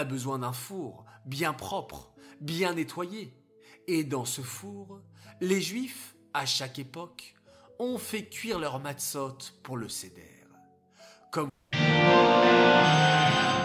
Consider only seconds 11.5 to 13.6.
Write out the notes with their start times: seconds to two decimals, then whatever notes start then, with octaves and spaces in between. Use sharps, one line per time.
11.73 D#3 F3 A3 A#3 D4 G4
12.04 F#3 B3 C5
12.43 A3 G#4 F#5
12.80 D#3 C4 G6
13.26 C#2 F3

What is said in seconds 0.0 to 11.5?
besoin d'un four bien propre, bien nettoyé, et dans ce four, les Juifs, à chaque époque, ont fait cuire leur matzot pour le céder. Comme